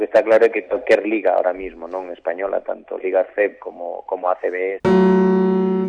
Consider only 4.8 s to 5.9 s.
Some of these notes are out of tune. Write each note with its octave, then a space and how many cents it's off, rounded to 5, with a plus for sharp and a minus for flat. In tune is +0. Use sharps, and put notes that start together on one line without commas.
F#3 +25 A3 +10 F4 +0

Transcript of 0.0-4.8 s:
está claro é que cualquier liga ahora mismo, non española, tanto Liga CEP como, como ACB